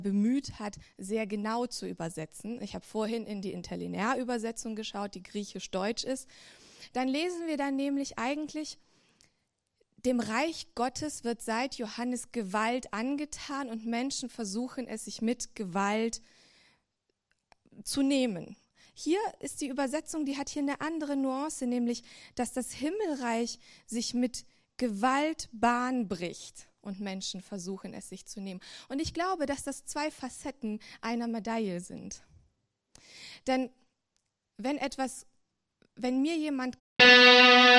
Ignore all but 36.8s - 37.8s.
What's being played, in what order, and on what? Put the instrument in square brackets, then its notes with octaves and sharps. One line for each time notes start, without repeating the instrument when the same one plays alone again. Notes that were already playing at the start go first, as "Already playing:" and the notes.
[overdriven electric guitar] B3